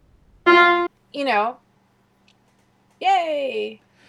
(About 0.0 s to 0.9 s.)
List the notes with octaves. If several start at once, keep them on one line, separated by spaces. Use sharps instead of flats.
F4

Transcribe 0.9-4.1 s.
you know yay